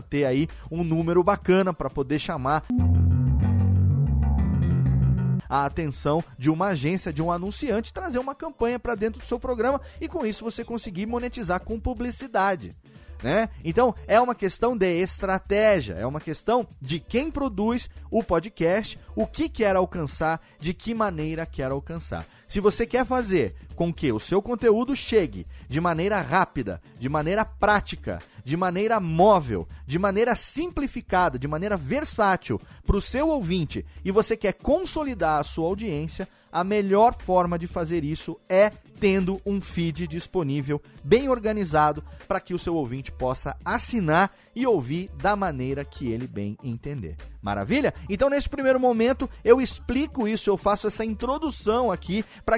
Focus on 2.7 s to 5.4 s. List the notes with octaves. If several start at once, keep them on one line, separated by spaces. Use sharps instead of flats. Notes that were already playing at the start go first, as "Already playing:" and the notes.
Already playing: B3
F2
C3
C3
C#2
F#2 A#3
F#2
D3
C#3
C#2
C#2
E2 G3
C3
F3
C3
C2 F#3
C3
C3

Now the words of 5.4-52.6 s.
a atenção de uma agência, de um anunciante, trazer uma campanha para dentro do seu programa e com isso você conseguir monetizar com publicidade né? Então é uma questão de estratégia, é uma questão de quem produz o podcast, o que quer alcançar, de que maneira quer alcançar. Se você quer fazer com que o seu conteúdo chegue de maneira rápida, de maneira prática, de maneira móvel, de maneira simplificada, de maneira versátil para o seu ouvinte e você quer consolidar a sua audiência, a melhor forma de fazer isso é tendo um feed disponível, bem organizado, para que o seu ouvinte possa assinar e ouvir da maneira que ele bem entender. Maravilha? Então, nesse primeiro momento, eu explico isso, eu faço essa introdução aqui, para